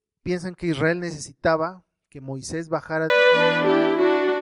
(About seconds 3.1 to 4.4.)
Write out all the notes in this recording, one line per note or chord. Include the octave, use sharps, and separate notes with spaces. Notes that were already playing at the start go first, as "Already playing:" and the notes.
Already playing: B4 D5
E3 B3 D4
E4 G4
D4 F#4